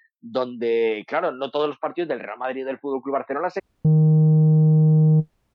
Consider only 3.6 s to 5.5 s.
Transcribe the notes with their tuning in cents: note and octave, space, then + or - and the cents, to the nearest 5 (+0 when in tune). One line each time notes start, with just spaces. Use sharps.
D#3 +0